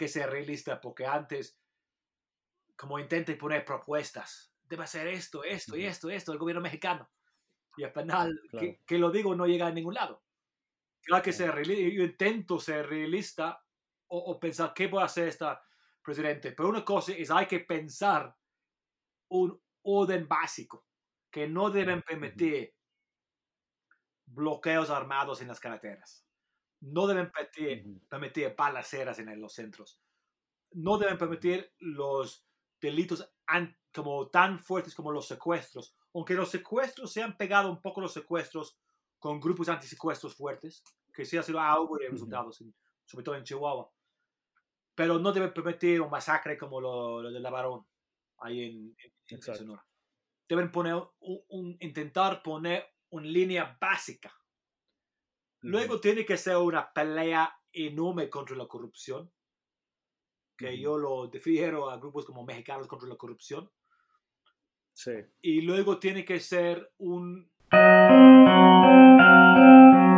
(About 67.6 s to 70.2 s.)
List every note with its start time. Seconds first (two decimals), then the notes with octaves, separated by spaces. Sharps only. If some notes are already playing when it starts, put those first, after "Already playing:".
67.73 F#3 D#5
68.09 C4
68.46 F#3
68.83 C4
69.19 F#3 F5
69.56 C4
69.92 F#3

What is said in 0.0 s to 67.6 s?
que ser realista, porque antes, como intenta poner propuestas, debe hacer esto, esto y esto, esto, el gobierno mexicano. Y al final, Claro. que, que lo digo, no llega a ningún lado. Claro que ser realista, yo intento ser realista o, o pensar qué puede hacer esta presidente, pero una cosa es hay que pensar un orden básico, que no deben permitir bloqueos armados en las carreteras. No deben permitir, permitir balaceras en los centros. No deben permitir los delitos como tan fuertes como los secuestros. Aunque los secuestros se han pegado un poco los secuestros con grupos antisecuestros fuertes, que sí ha sido algo de resultados, en- sobre todo en Chihuahua. Pero no deben permitir un masacre como lo, lo de Lavarón, ahí en, en-. Sonora. Deben poner un- un- intentar poner una línea básica Luego tiene que ser una pelea enorme contra la corrupción, que yo lo difiero a grupos como Mexicanos contra la Corrupción. Sí. Y luego tiene que ser un...